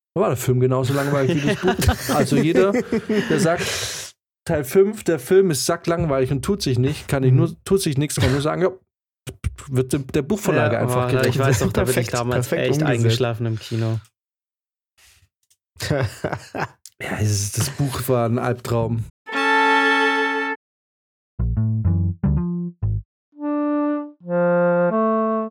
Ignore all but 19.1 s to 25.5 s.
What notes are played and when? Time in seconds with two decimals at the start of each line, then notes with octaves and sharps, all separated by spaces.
19.32 C#4 A4 A5
21.39 A#1
21.57 A2
21.85 F#2 E3
22.24 D2 D3 G3
22.37 F3
22.83 G#1
23.35 D4
24.23 F3
24.91 A3